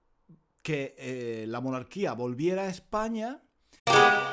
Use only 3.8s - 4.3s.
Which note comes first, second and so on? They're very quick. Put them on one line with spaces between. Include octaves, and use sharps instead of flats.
A#3 G4 G#3 B3